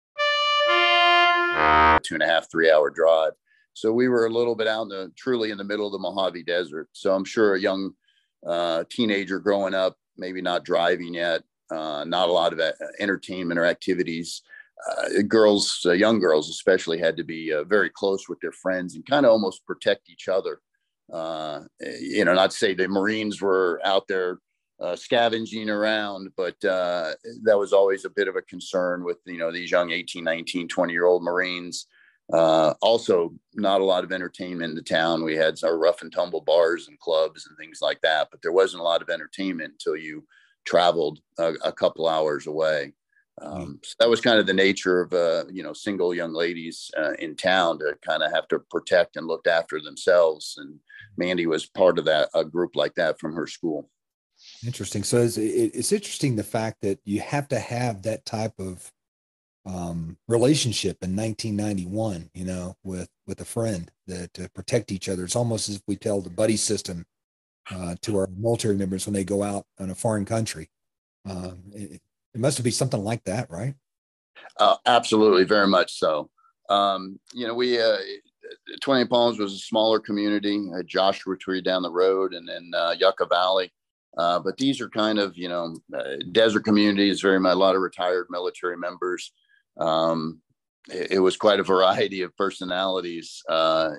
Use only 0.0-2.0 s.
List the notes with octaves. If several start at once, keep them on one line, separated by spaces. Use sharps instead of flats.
D5
F4
D#2